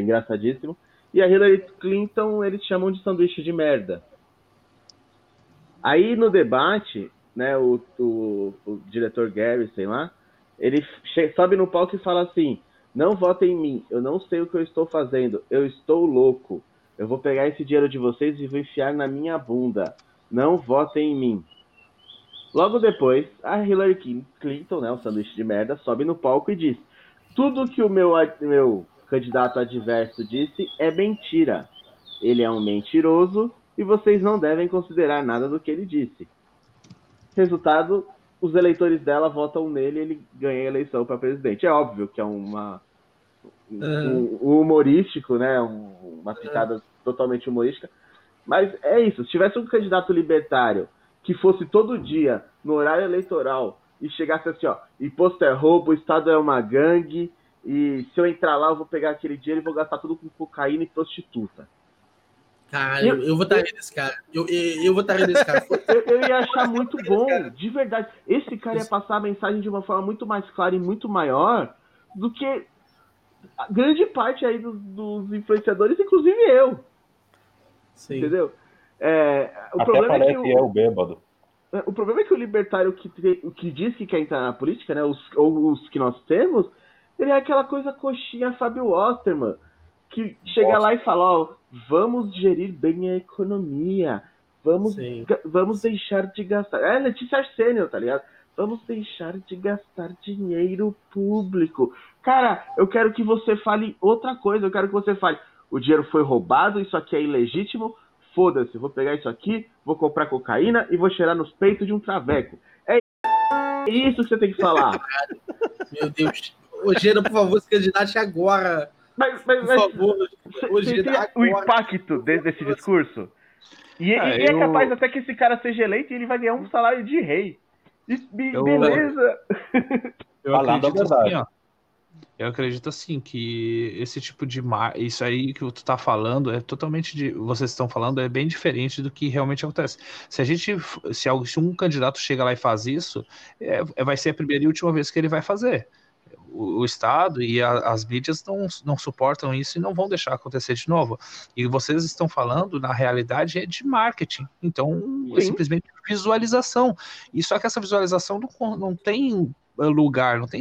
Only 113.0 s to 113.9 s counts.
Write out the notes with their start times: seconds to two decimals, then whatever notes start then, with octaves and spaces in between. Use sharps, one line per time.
113.24 A5
113.51 C#4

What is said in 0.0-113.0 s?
engraçadíssimo. E a Hillary Clinton eles chamam de sanduíche de merda. Aí no debate, né, o, o, o diretor Gary, sei lá, ele sobe no palco e fala assim: Não votem em mim, eu não sei o que eu estou fazendo, eu estou louco. Eu vou pegar esse dinheiro de vocês e vou enfiar na minha bunda. Não votem em mim. Logo depois, a Hillary Clinton, né, o sanduíche de merda, sobe no palco e diz: Tudo que o meu, meu candidato adverso disse é mentira. Ele é um mentiroso e vocês não devem considerar nada do que ele disse. Resultado: os eleitores dela votam nele e ele ganha a eleição para presidente. É óbvio que é uma um, um humorístico, né? Um, uma pitada totalmente humorística. Mas é isso. Se tivesse um candidato libertário que fosse todo dia no horário eleitoral e chegasse assim, ó, imposto é roubo, o Estado é uma gangue, e se eu entrar lá, eu vou pegar aquele dinheiro e vou gastar tudo com cocaína e prostituta. Cara, eu, eu votaria nesse cara. Eu, eu, eu votaria nesse cara. eu, eu, ia achar muito bom, de verdade. Esse cara ia passar a mensagem de uma forma muito mais clara e muito maior do que a grande parte aí dos, dos influenciadores, inclusive eu. Sim. Entendeu? É, o Até problema parece é que o, é o bêbado. É, o problema é que o libertário que, que diz que quer entrar na política, né, os, ou os que nós temos, ele é aquela coisa coxinha Fábio Osterman, que chega Nossa. lá e fala, ó, vamos gerir bem a economia, vamos, vamos deixar de gastar. É Letícia Arsenio, tá ligado? Vamos deixar de gastar dinheiro público. Cara, eu quero que você fale outra coisa, eu quero que você fale, o dinheiro foi roubado, isso aqui é ilegítimo, foda-se, vou pegar isso aqui, vou comprar cocaína e vou cheirar nos peitos de um traveco. É